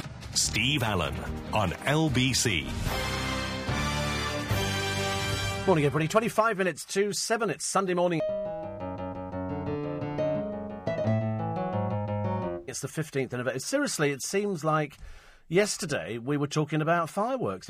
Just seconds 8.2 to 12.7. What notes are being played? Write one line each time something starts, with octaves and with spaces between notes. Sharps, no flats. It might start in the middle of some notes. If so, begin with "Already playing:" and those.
Already playing: D#5
G3
E3
G2
F#2
F#2
F#2
F#2
D3
D3
F2
D3
F#2 D#5
G#3
F#2
F#2
E3 E5
D#5
A2 E5
A2
E3
F#3
G#2
G#2
G#2
F#3
F2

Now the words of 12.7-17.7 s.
It's the 15th of November. Seriously, it seems like yesterday we were talking about fireworks.